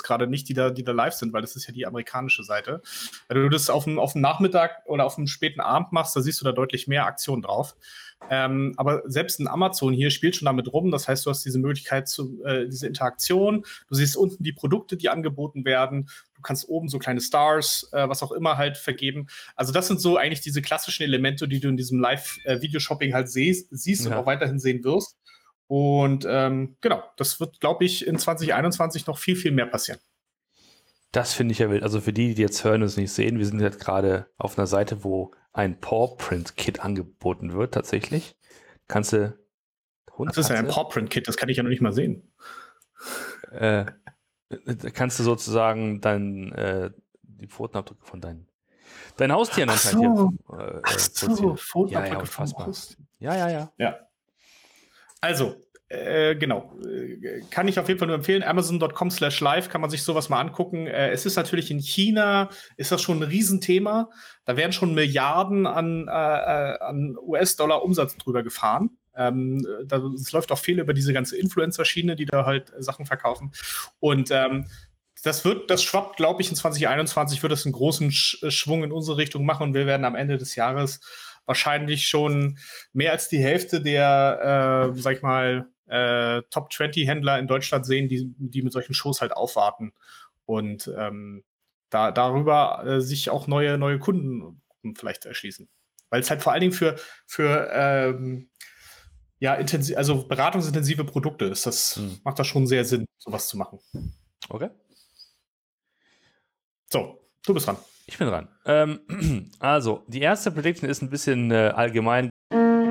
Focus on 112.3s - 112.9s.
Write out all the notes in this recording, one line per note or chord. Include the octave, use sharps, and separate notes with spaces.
A#3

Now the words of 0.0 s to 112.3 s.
gerade nicht, die da, die da live sind, weil das ist ja die amerikanische Seite. Wenn du das auf dem, auf dem Nachmittag oder auf dem späten Abend machst, da siehst du da deutlich mehr Aktion drauf. Ähm, aber selbst in Amazon hier spielt schon damit rum. Das heißt, du hast diese Möglichkeit zu, äh, diese Interaktion. Du siehst unten die Produkte, die angeboten werden. Du kannst oben so kleine Stars, äh, was auch immer halt vergeben. Also das sind so eigentlich diese klassischen Elemente, die du in diesem Live-Video-Shopping äh, halt siehst, siehst ja. und auch weiterhin sehen wirst. Und ähm, genau, das wird, glaube ich, in 2021 noch viel, viel mehr passieren. Das finde ich ja wild. Also für die, die jetzt hören und es nicht sehen, wir sind jetzt gerade auf einer Seite, wo ein Paw Print Kit angeboten wird, tatsächlich. Kannst du. Hund, das ist ja ein Paw Print Kit, das kann ich ja noch nicht mal sehen. Äh, kannst du sozusagen dann äh, die Pfotenabdrücke von deinen dein Haustieren Ach so. Hier, äh, Ach so, Pfotenabdrücke ja, ja, unfassbar. Ja, ja, ja. Ja. Also, äh, genau. Äh, kann ich auf jeden Fall nur empfehlen. Amazon.com slash live kann man sich sowas mal angucken. Äh, es ist natürlich in China, ist das schon ein Riesenthema. Da werden schon Milliarden an, äh, äh an US-Dollar Umsatz drüber gefahren. Ähm, da, es läuft auch viel über diese ganze Influencer-Schiene, die da halt Sachen verkaufen. Und ähm, das wird, das schwappt, glaube ich, in 2021 wird es einen großen Schwung in unsere Richtung machen und wir werden am Ende des Jahres wahrscheinlich schon mehr als die Hälfte der, äh, sag ich mal, äh, Top 20 Händler in Deutschland sehen, die, die mit solchen Shows halt aufwarten und ähm, da darüber äh, sich auch neue neue Kunden vielleicht erschließen, weil es halt vor allen Dingen für für ähm, ja intensiv, also beratungsintensive Produkte ist das hm. macht das schon sehr Sinn, sowas zu machen. Okay. So, du bist dran. Ich bin dran. Ähm, also, die erste Prediction ist ein bisschen äh, allgemein,